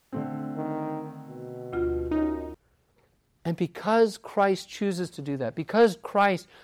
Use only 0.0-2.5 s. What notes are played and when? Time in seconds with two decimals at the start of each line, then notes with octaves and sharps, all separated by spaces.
0.13 D3 A3 C4
0.56 D#3
1.28 B2
1.73 D2 F4
2.11 F#2 D#4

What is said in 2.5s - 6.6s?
And because Christ chooses to do that, because Christ